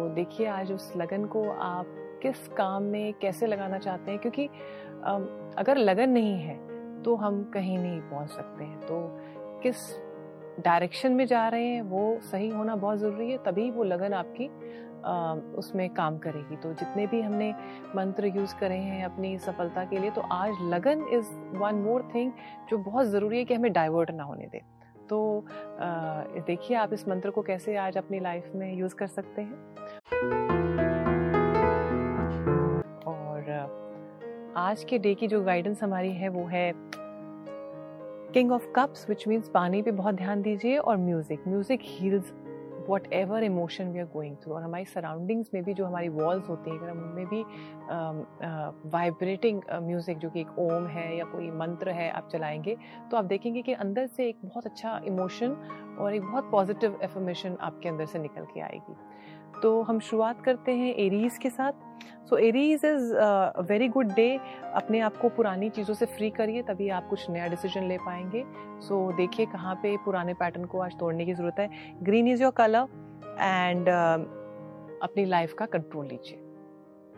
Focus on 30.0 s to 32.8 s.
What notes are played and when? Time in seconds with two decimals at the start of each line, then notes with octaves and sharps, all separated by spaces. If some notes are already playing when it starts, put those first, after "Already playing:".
30.12 B4
30.22 B2
30.31 A4
30.49 E2 F4
30.77 B2 E4
31.06 E2 F4
31.34 B2 G#4
31.54 A4
31.62 E2 B4
31.90 B2
32.18 E2
32.46 D3 F3